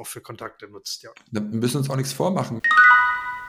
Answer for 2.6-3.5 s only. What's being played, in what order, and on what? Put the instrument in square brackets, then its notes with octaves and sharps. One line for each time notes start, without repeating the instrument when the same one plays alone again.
[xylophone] A#6
D#6
F#6
B6
B5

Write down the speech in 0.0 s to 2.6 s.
auch für Kontakte nutzt, ja. Wir müssen uns auch nichts vormachen.